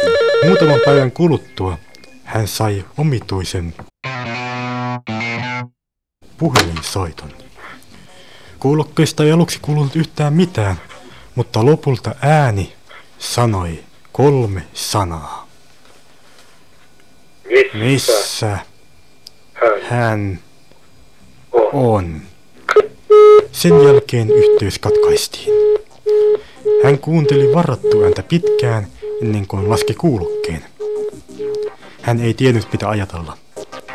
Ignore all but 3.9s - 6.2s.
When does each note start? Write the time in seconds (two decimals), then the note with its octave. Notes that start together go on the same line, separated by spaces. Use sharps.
4.05 C3
4.15 B2
4.26 A#2
4.34 B2
5.08 A2
5.20 A#2
5.39 A#2
5.43 B2